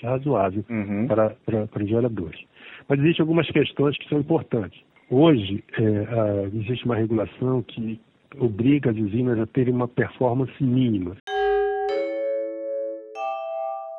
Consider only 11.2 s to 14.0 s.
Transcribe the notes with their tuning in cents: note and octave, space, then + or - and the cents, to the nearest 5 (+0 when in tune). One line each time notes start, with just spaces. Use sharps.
G#4 -35 G5 -40
E4 +0 A4 -10 C#5 +0
E5 +0 G5 +0 D6 +10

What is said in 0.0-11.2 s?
razoável uhum. para, para, para geradores. Mas existem algumas questões que são importantes. Hoje, é, a, existe uma regulação que obriga as usinas a terem uma performance mínima.